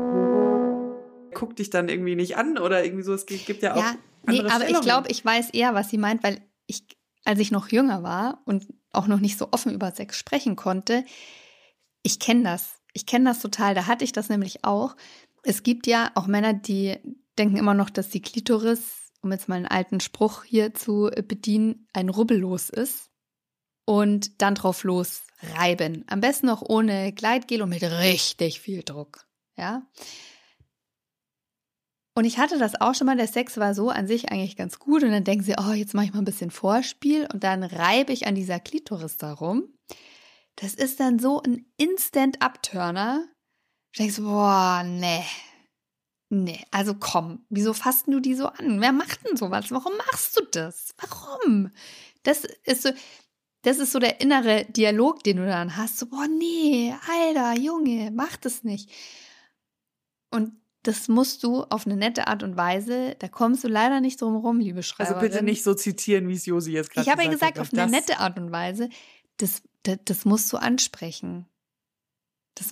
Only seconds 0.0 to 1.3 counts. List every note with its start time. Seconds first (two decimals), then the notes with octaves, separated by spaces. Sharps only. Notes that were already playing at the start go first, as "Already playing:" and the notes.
Already playing: B3
0.10 F#3
0.31 G#3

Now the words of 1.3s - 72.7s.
guckt dich dann irgendwie nicht an oder irgendwie so. Es gibt ja auch. Ja, nee, andere aber ich glaube, ich weiß eher, was sie meint, weil ich, als ich noch jünger war und auch noch nicht so offen über Sex sprechen konnte, ich kenne das. Ich kenne das total. Da hatte ich das nämlich auch. Es gibt ja auch Männer, die denken immer noch, dass die Klitoris, um jetzt mal einen alten Spruch hier zu bedienen, ein Rubbellos ist und dann drauf losreiben. Am besten noch ohne Gleitgel und mit richtig viel Druck. Ja. Und ich hatte das auch schon mal, der Sex war so an sich eigentlich ganz gut und dann denken sie, oh, jetzt mache ich mal ein bisschen Vorspiel und dann reibe ich an dieser Klitoris darum. Das ist dann so ein Instant-Upturner. Du denkst, boah, nee. Nee, also komm, wieso fasst du die so an? Wer macht denn sowas? Warum machst du das? Warum? Das ist so, das ist so der innere Dialog, den du dann hast. So, boah, nee, Alter, Junge, mach das nicht. Und das musst du auf eine nette Art und Weise, da kommst du leider nicht drum rum, liebe Schreiberin. Also bitte nicht so zitieren, wie es Josi jetzt gerade Ich habe ja gesagt gesagt, auf eine nette Art und Weise, das, das, das musst du ansprechen. Das